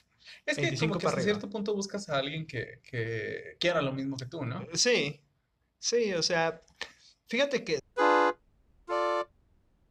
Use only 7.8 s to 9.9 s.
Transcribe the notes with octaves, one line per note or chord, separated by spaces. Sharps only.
D4 F4 G#4 B4
F4 A4 D5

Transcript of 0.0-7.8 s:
Es que 25 como que hasta cierto punto buscas a alguien que, que quiera lo mismo que tú, ¿no? Sí, sí, o sea, fíjate que